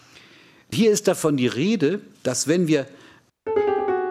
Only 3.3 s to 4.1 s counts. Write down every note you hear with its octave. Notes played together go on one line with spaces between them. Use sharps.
A4
G#4
G4
G4
F#4